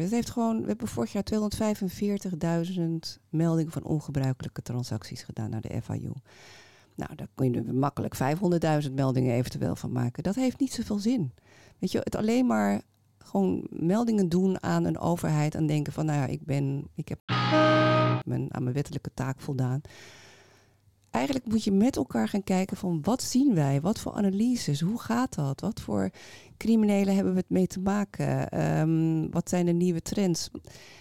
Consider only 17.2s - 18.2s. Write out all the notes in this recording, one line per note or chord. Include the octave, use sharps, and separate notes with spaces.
B1 G#4
D#4